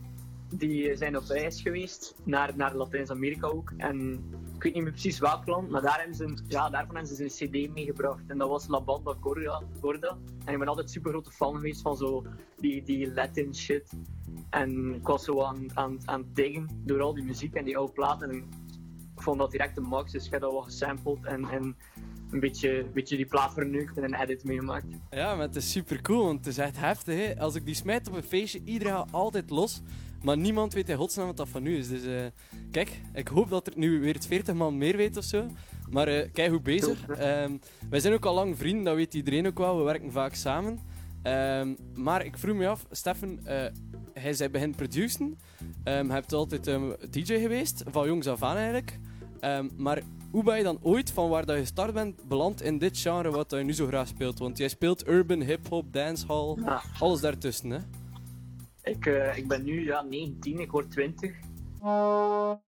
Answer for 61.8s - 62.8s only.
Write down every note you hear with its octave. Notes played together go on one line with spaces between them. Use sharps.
G#3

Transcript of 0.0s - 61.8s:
die zijn op reis geweest naar, naar Latijns-Amerika ook. En ik weet niet meer precies welk land, maar daar hebben ze, ja, daarvan hebben ze een CD meegebracht. En dat was La Banda Corda. Corda. En ik ben altijd super grote fan geweest van zo die, die Latin shit. En ik was zo aan, aan, aan het diggen door al die muziek en die oude platen. Ik vond dat direct een max, dus ik heb dat wel gesampled en, en een beetje, een beetje die plaat verneukt en een edit meegemaakt. Ja, maar het is super cool, want het is echt heftig. Hè? Als ik die smijt op een feestje, iedereen gaat altijd los. Maar niemand weet in godsnaam wat dat van nu is. Dus uh, kijk, ik hoop dat er nu weer 40 man meer weet of zo. Maar uh, kijk hoe bezig. Um, wij zijn ook al lang vrienden, dat weet iedereen ook wel. We werken vaak samen. Um, maar ik vroeg me af, Steffen, uh, hij zei begin produceren. Um, hij hebt altijd um, DJ geweest, van jongs af aan eigenlijk. Maar hoe ben je dan ooit van waar dat je gestart bent beland in dit genre wat je nu zo graag speelt? Want jij speelt urban, hip-hop, dancehall, ja. alles daartussen, hè? Ik, uh, ik ben nu ja, 19, ik word 20.